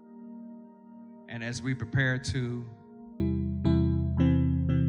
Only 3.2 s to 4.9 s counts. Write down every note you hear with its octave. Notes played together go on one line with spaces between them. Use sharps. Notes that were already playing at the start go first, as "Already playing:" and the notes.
Already playing: E2 C3 G3 E4
E2 C3 G3 E4
E2 C3 E3 C4
C3 E3 C4